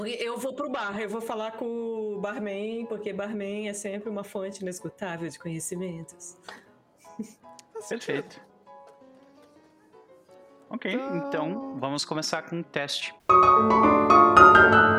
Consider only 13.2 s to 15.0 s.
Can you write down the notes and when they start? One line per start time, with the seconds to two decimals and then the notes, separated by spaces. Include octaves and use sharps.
13.29 F#3 C#6 D#6
13.43 C#6 D#6
13.56 A3
13.70 B5 C#6
13.83 D4 C6 D6
14.10 F4 C#6 D#6
14.36 F#3 D#6 F6
14.55 F6 G6
14.64 A3
14.72 E6 F#6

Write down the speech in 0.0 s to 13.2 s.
Porque eu vou pro bar, eu vou falar com o barman, porque barman é sempre uma fonte inesgotável de conhecimentos. Perfeito. Ok, então vamos começar com um teste.